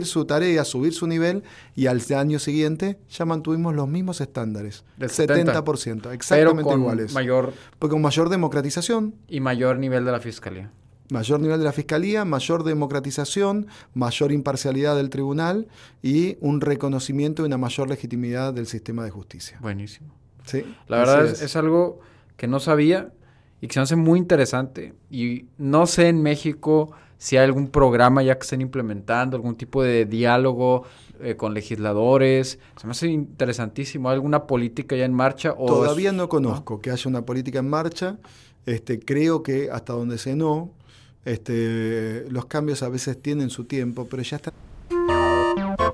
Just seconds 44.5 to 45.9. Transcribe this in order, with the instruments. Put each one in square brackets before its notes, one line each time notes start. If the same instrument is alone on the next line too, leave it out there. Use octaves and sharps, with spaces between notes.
[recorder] F4
[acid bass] E2 [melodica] D5 D#5 A#5
[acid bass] G3
[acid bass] E2 [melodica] A3 F4 C#6 [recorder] C5